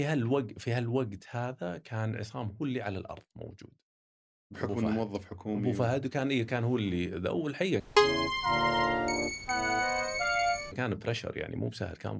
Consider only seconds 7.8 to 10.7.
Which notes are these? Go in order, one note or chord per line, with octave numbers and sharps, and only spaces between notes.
E2 C#3 G#4 G#5 C6
D#2 A#2 D3 F5 A#5
C#7
A2 B3 F#5 C#7
C5 D#5
D5 F5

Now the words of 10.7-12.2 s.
كان pressure يعني مو بسهل كان